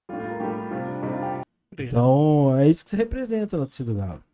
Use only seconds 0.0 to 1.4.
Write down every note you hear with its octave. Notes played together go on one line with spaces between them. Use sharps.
A2 G3 F4
F4
A#4
A2 G3 G4
C3 G3 F4
D4
C3 G3 D#4
F4
G4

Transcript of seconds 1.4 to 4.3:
Então, é isso que você representa na torcida do Galo.